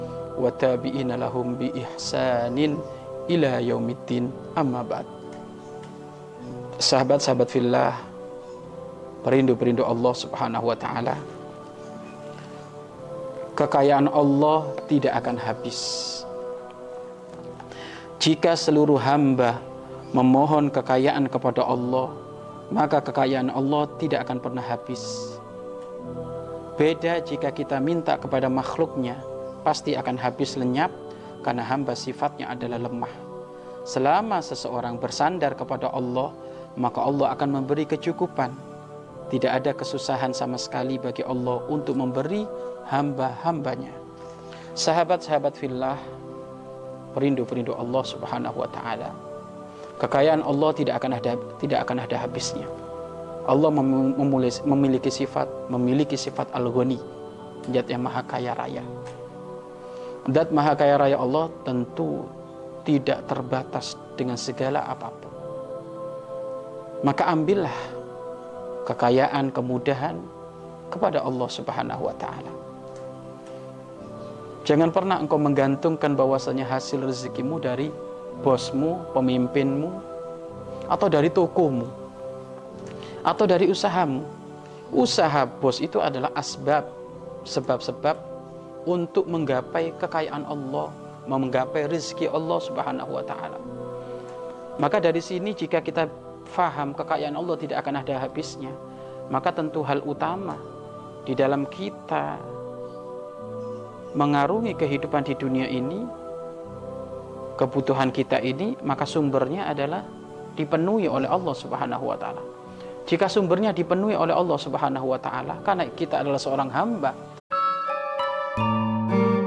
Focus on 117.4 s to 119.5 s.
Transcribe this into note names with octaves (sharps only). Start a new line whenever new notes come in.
C#5 E6
C#5 D5 G#5
B5 E6 A6
A2 A#5 D6 D#7
G3 A#4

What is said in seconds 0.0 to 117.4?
وتابعين لهم بإحسان إلى يوم الدين. أما بعد sahabat-sahabat fillah perindu-perindu Allah Subhanahu wa taala. Kekayaan Allah tidak akan habis jika seluruh hamba memohon kekayaan kepada Allah maka kekayaan Allah tidak akan pernah habis beda jika kita minta kepada makhluknya pasti akan habis lenyap karena hamba sifatnya adalah lemah. Selama seseorang bersandar kepada Allah, maka Allah akan memberi kecukupan. Tidak ada kesusahan sama sekali bagi Allah untuk memberi hamba-hambanya. Sahabat-sahabat fillah, perindu-perindu Allah Subhanahu wa taala. Kekayaan Allah tidak akan ada tidak akan ada habisnya. Allah memiliki sifat memiliki sifat al-ghani, zat yang maha kaya raya. Dat maha kaya raya Allah tentu tidak terbatas dengan segala apa pun. Maka ambillah kekayaan, kemudahan kepada Allah Subhanahu wa taala. Jangan pernah engkau menggantungkan bahwasanya hasil rezekimu dari bosmu, pemimpinmu, atau dari tokomu, atau dari usahamu. Usaha bos itu adalah asbab, sebab-sebab untuk menggapai kekayaan Allah, menggapai rezeki Allah Subhanahu wa taala. Maka dari sini jika kita faham kekayaan Allah tidak akan ada habisnya, maka tentu hal utama di dalam kita mengarungi kehidupan di dunia ini, kebutuhan kita ini, maka sumbernya adalah dipenuhi oleh Allah Subhanahu wa taala. Jika sumbernya dipenuhi oleh Allah Subhanahu wa taala, karena kita adalah seorang hamba